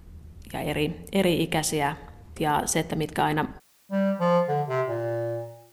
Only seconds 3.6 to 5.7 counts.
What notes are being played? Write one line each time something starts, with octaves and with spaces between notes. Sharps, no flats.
G3
F3
D3
C3
A#2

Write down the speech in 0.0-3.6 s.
ja eri, eri ikäisiä. Ja se, että mitkä aina